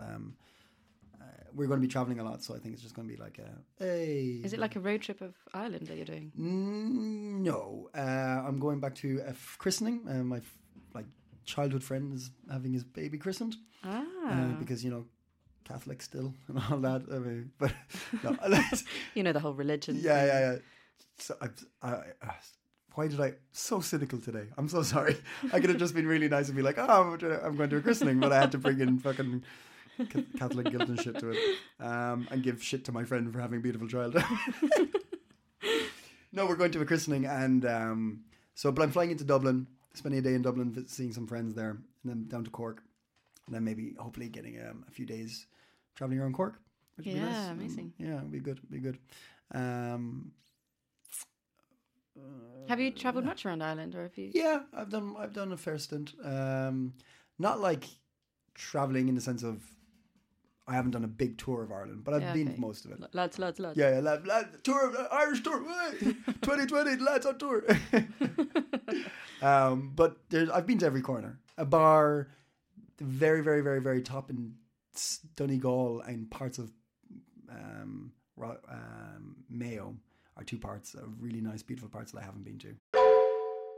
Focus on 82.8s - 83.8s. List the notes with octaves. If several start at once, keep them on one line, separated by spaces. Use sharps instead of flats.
A4 C5 F#5 B5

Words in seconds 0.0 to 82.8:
Um, uh, we're going to be traveling a lot, so I think it's just going to be like a. Hey. Is it like a road trip of Ireland that you're doing? Mm, no, uh, I'm going back to a f- christening. Uh, my f- like childhood friend is having his baby christened Ah, uh, because you know Catholic still and all that. I mean, but no, you know the whole religion. yeah, thing. yeah, yeah. So I, I, why did I so cynical today? I'm so sorry. I could have just been really nice and be like, oh, I'm, going to a christening, but I had to bring in fucking ca- Catholic guilt and shit to it, um, and give shit to my friend for having a beautiful child. no, we're going to a christening, and um, so, but I'm flying into Dublin, spending a day in Dublin, seeing some friends there, and then down to Cork, and then maybe hopefully getting um, a few days traveling around Cork. Which would be Yeah, nice. amazing. Yeah, be good. Be good. Um, Have you travelled much around Ireland, or have you? yeah, I've done. I've done a fair stint. Um, not like traveling in the sense of I haven't done a big tour of Ireland, but I've Yeah, been okay. to most of it. Lads, lads, lads. Yeah, yeah, lad, lad, tour, uh, Irish tour, twenty twenty, lads on tour. um, but there's, I've been to every corner. A bar, the very, very, very, very top in Donegal and parts of um, um, Mayo are two parts of really nice, beautiful parts that I haven't been to.